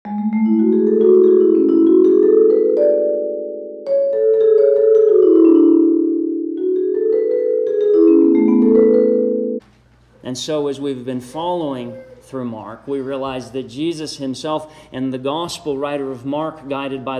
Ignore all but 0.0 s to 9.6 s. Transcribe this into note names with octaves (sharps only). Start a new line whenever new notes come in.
G#3
A3
A3
E4
F#4
G#4
A4
F#4
E4
G#4
F#4
E4
C#4
E4
F#4
G#4
A4
B4
D5
C#5
A4
A4
G#4
C#5
A4
G#4
F#4
E4
E4
D4
E4
F#4
G#4
A4
B4
B4
A4
G#4
G#4
E4
C#4
B3
A3
B3
A4
B4
B4